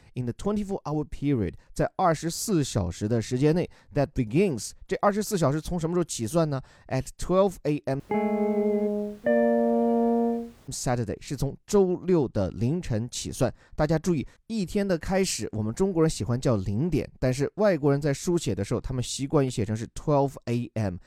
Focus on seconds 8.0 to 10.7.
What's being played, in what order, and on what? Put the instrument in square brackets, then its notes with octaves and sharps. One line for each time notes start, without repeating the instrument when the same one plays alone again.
[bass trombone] G#3 [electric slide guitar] A3 G#4
[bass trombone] A#3 [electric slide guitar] D5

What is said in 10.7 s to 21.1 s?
Saturday，是从周六的凌晨起算。大家注意，一天的开始，我们中国人喜欢叫零点，但是外国人在书写的时候，他们习惯于写成是 twelve a.m.